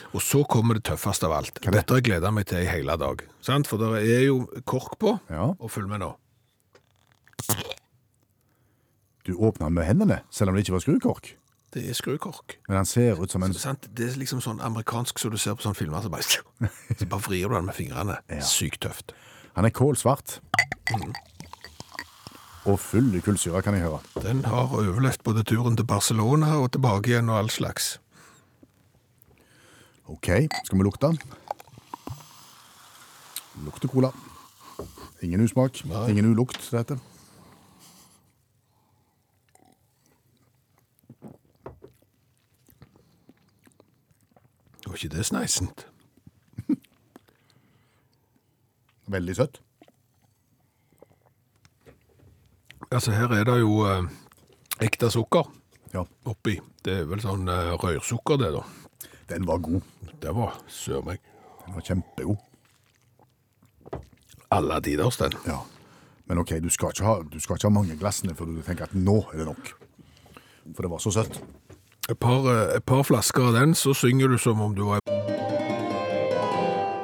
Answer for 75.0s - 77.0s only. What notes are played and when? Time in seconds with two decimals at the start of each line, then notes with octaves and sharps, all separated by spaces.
75.06 G#2 D5
75.28 G3 D#4
75.38 C4
75.49 B2 D4
75.59 D#4
75.69 G3 F4
75.79 F4
75.90 G2 C5
76.10 D#3 G3
76.31 F2 B4
76.42 G#4
76.51 C3 F3 G#3 G4
76.72 G2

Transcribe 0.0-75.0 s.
Og så kommer det tøffeste av alt. Hva? Dette har jeg gleda meg til i hele dag. Sant? For det er jo kork på, Ja. og følg med nå. Du åpner med hendene, selv om det ikke var skrukork. Det er skrukork. Men han ser ut som en Sant? Det er liksom sånn amerikansk som du ser på sånne filmer, så bare, så bare vrir du den med fingrene. Ja. Sykt tøft. Han er kålsvart. Og full i kullsyre, kan jeg høre. Den har overlevd både turen til Barcelona og tilbake igjen og all slags. Ok, skal vi lukte? Lukter cola. Ingen usmak, ingen ulukt, dette. Var ikke det sneisent. Veldig søtt. Altså, her er det jo eh, ekte sukker Ja, oppi. Det er vel sånn eh, rørsukker det da. den var god. Det var sør meg. Den var kjempegod. Alle tiders den. Ja. Men ok, du skal, ikke ha, du skal ikke ha mange glassene før du tenker at nå er det nok. For det var så søtt. Et par, eh, et par flasker av den, så synger du som om du var